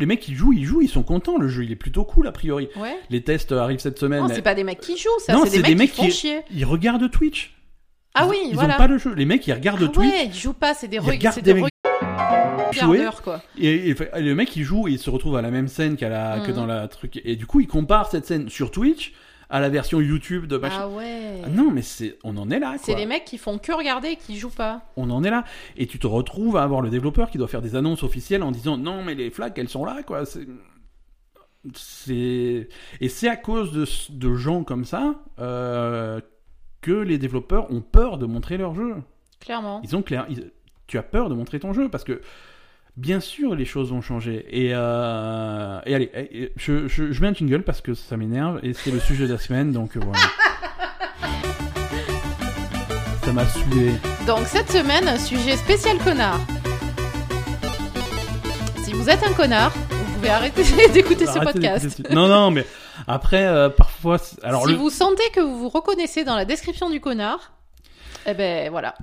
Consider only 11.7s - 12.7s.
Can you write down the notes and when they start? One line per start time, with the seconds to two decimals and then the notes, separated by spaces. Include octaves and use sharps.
11.85 A4 B4 C#5 F#5
12.01 F#2
12.18 E5 F5 G5 C6 C#6
12.30 A#3 F4 C#5 E5
12.44 C3
12.57 G#4 D#5 F5 G5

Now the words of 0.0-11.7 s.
Les mecs qui jouent, ils jouent, ils sont contents. Le jeu, il est plutôt cool a priori. Ouais. Les tests arrivent cette semaine. Non, c'est pas des mecs qui jouent, ça, Non, c'est des, mecs qui font qui- chier. Ils regardent Twitch. Ah Ils- oui, ils voilà. ont pas le jeu. Les mecs, ils regardent Ah Twitch. ouais, ils jouent pas, c'est des, Ils re- c'est des des jouer.